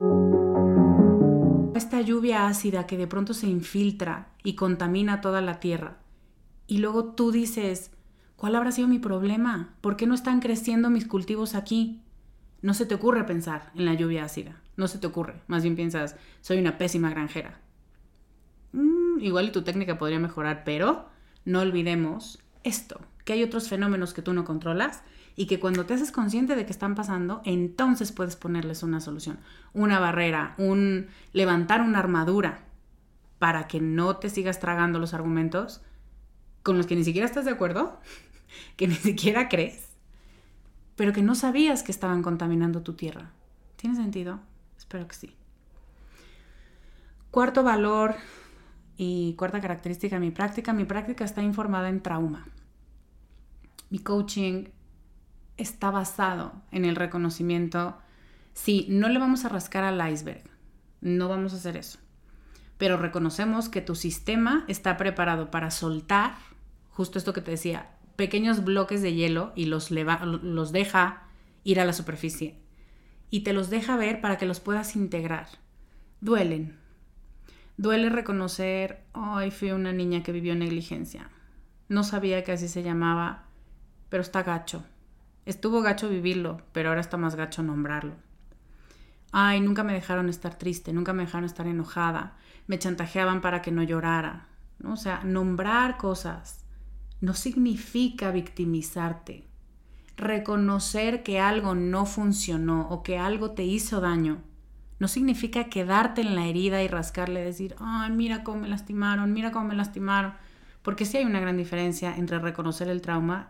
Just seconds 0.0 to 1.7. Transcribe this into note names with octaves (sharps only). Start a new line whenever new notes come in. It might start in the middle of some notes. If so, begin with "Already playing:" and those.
Already playing: F#3 G#4
F#2
F#3
F#2
F2
G#3
D3
F2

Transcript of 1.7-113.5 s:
esta lluvia ácida que de pronto se infiltra y contamina toda la tierra. Y luego tú dices, ¿cuál habrá sido mi problema? ¿Por qué no están creciendo mis cultivos aquí? No se te ocurre pensar en la lluvia ácida, no se te ocurre. Más bien piensas, soy una pésima granjera. Mm, igual y tu técnica podría mejorar, pero no olvidemos esto, que hay otros fenómenos que tú no controlas y que cuando te haces consciente de que están pasando, entonces puedes ponerles una solución, una barrera, un levantar una armadura para que no te sigas tragando los argumentos con los que ni siquiera estás de acuerdo, que ni siquiera crees, pero que no sabías que estaban contaminando tu tierra. ¿Tiene sentido? Espero que sí. Cuarto valor y cuarta característica de mi práctica, mi práctica está informada en trauma. Mi coaching está basado en el reconocimiento. Sí, no le vamos a rascar al iceberg, no vamos a hacer eso. Pero reconocemos que tu sistema está preparado para soltar, justo esto que te decía, pequeños bloques de hielo y los, los deja ir a la superficie. Y te los deja ver para que los puedas integrar. Duelen. Duele reconocer, hoy fui una niña que vivió negligencia. No sabía que así se llamaba, pero está gacho Estuvo gacho vivirlo, pero ahora está más gacho nombrarlo. Ay, nunca me dejaron estar triste, nunca me dejaron estar enojada, me chantajeaban para que no llorara. ¿no? O sea, nombrar cosas no significa victimizarte. Reconocer que algo no funcionó o que algo te hizo daño no significa quedarte en la herida y rascarle, decir, ay, mira cómo me lastimaron, mira cómo me lastimaron. Porque sí hay una gran diferencia entre reconocer el trauma